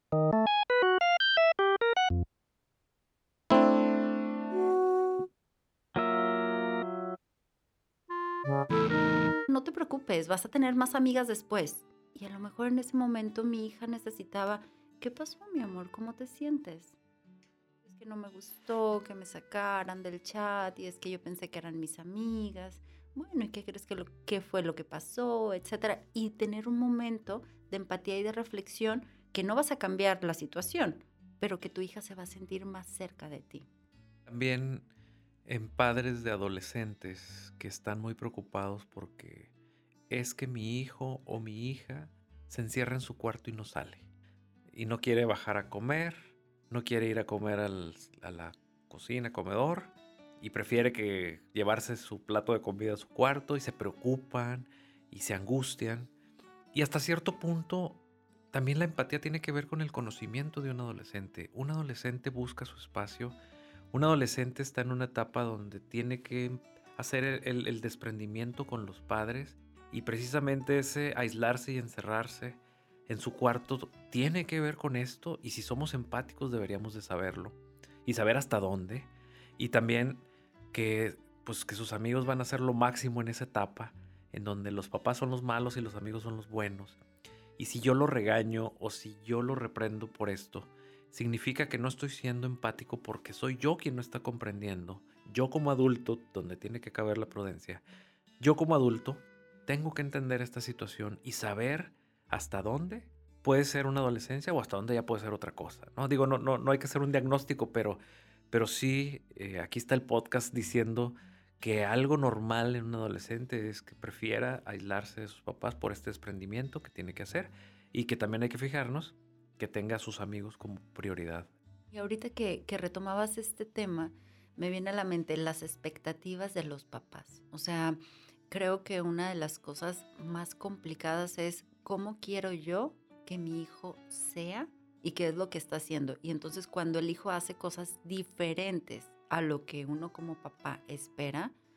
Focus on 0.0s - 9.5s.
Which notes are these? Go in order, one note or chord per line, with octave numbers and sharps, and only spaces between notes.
D#3
A3
G#5
B4
F#4
F5
G6
E5
G4
A#4
F#5
F2
A3 C4 D4 E4
F#4
F#3 A#3 F4 A#4 E5
F4
C#3 D5
E2 A3 E4 A4
D#4 A#4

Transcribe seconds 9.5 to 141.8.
no te preocupes, vas a tener más amigas después. Y a lo mejor en ese momento mi hija necesitaba, ¿qué pasó, mi amor? ¿Cómo te sientes? Es que no me gustó que me sacaran del chat y es que yo pensé que eran mis amigas. Bueno, ¿y qué crees que lo, qué fue lo que pasó? Etcétera. Y tener un momento de empatía y de reflexión que no vas a cambiar la situación, pero que tu hija se va a sentir más cerca de ti. También en padres de adolescentes que están muy preocupados porque es que mi hijo o mi hija se encierra en su cuarto y no sale. Y no quiere bajar a comer, no quiere ir a comer a la cocina, comedor, y prefiere que llevarse su plato de comida a su cuarto y se preocupan y se angustian. Y hasta cierto punto también la empatía tiene que ver con el conocimiento de un adolescente. Un adolescente busca su espacio. Un adolescente está en una etapa donde tiene que hacer el, desprendimiento con los padres y precisamente ese aislarse y encerrarse en su cuarto tiene que ver con esto y si somos empáticos deberíamos de saberlo y saber hasta dónde y también que pues que sus amigos van a ser lo máximo en esa etapa en donde los papás son los malos y los amigos son los buenos. Y si yo lo regaño o si yo lo reprendo por esto, significa que no estoy siendo empático porque soy yo quien no está comprendiendo. Yo como adulto, donde tiene que caber la prudencia, yo como adulto tengo que entender esta situación y saber hasta dónde puede ser una adolescencia o hasta dónde ya puede ser otra cosa. No digo, no, no, no hay que hacer un diagnóstico, pero, pero sí, eh, aquí está el podcast diciendo que algo normal en un adolescente es que prefiera aislarse de sus papás por este desprendimiento que tiene que hacer y que también hay que fijarnos que tenga a sus amigos como prioridad. Y ahorita que, que retomabas este tema, me viene a la mente las expectativas de los papás. O sea, creo que una de las cosas más complicadas es cómo quiero yo que mi hijo sea y qué es lo que está haciendo. Y entonces cuando el hijo hace cosas diferentes a lo que uno como papá espera.